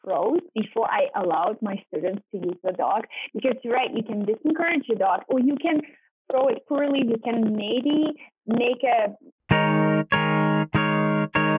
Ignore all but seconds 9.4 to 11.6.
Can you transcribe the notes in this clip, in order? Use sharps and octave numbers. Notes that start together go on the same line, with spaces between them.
D#3 G#3 D#4 A#4 C#5
D#3 G#3 D#4 A#4 C#5
D#3 G#3 D#4 A#4 C#5
D#3 G#3 D#4 A#4 C#5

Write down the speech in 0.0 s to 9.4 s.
throws before I allowed my students to use the dog. Because you're right, you can discourage your dog or you can throw it poorly. You can maybe make a